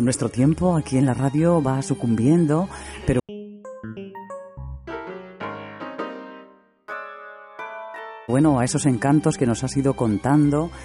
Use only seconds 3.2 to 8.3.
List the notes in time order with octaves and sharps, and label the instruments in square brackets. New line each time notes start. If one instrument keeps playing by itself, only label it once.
[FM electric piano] G#3
C5
A2
G3
A#5
C#5
C2
[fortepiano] E4 G4 A4 A#4
F#3 G4
G#1 G#3 C#4 A#4 C6
C4 C#4 D#4
G3 A#3 C4 D#4 G4 D#5
[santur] G#3 C#5 D5 E6
A3 B4 D6
A4 A5 A#5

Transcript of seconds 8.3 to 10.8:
bueno, a esos encantos que nos has ido contando